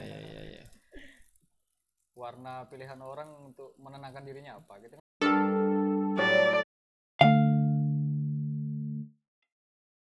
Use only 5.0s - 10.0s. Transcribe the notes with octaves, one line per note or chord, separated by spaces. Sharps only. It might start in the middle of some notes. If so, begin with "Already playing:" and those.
G2 G3 D4 A4 A#4 F5
A2 F#3 G3 D5
D3 A3 F5